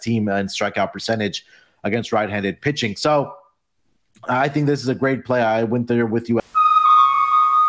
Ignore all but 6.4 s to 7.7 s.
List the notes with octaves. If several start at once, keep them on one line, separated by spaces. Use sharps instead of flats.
D#6
C#6
D#6